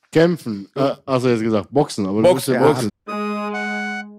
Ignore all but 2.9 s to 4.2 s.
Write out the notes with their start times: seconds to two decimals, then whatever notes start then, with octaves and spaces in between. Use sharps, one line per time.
3.08 G#3 D#6
3.53 F#5